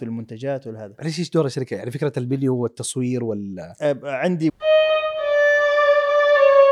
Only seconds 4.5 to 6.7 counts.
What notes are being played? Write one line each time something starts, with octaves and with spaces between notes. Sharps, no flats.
D#5
D5
D5
C#5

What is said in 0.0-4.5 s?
والمنتجات والهذا. ليش إيش دور الشركة؟ يعني فكرة المنيو والتصوير وال عندي